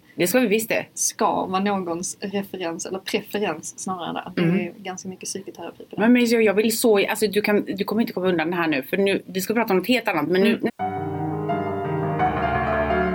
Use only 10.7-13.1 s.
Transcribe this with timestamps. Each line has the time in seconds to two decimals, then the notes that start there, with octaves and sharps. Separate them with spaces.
10.79 G2 F#5
10.96 D#3
11.14 D#3
11.32 G#3
11.49 G2 F5
11.67 G2
11.85 D#3
12.02 G#1
12.19 D2 F#5
12.36 D2
12.42 F5
12.55 D2
12.67 E5
12.72 D2
12.90 F#3 F5